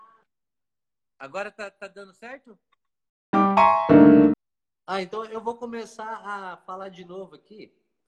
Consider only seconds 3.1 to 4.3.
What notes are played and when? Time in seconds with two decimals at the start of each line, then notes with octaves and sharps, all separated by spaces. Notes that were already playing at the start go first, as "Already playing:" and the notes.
3.33 G3 G4 D6
3.57 E5 G#5 A#5 C6 C#6 D#7
3.89 C2 D3 D#3 A3 A#3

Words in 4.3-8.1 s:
Ah, então eu vou começar a falar de novo aqui.